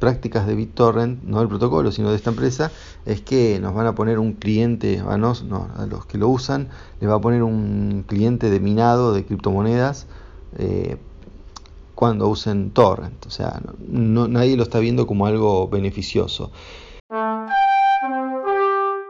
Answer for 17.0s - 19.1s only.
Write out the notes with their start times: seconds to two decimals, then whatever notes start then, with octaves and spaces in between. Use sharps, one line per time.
17.12 A3
17.50 G5
18.03 C4
18.44 G4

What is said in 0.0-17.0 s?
prácticas de BitTorrent, no del protocolo, sino de esta empresa, es que nos van a poner un cliente, a, nos, a los que lo usan, les va a poner un cliente de minado de criptomonedas eh, cuando usen Torrent. O sea, no, nadie lo está viendo como algo beneficioso.